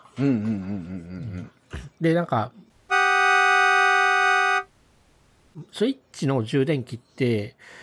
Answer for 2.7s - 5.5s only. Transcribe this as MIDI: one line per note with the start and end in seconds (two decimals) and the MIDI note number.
2.91 4.58 67
2.91 4.58 78
2.91 4.58 87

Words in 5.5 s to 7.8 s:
スイッチの充電器って、